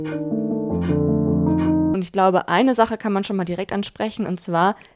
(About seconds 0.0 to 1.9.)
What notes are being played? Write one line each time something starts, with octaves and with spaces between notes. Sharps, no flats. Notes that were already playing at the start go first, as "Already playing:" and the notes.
Already playing: D#3
D4
A3
A3
F2
D3
A3
F2
D#4
D#4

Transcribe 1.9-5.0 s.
Und ich glaube, eine Sache kann man schon mal direkt ansprechen, und zwar,